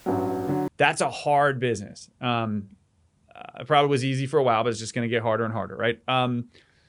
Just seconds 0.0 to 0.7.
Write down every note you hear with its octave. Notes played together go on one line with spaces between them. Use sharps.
A1 G2 F#3
D3 F#3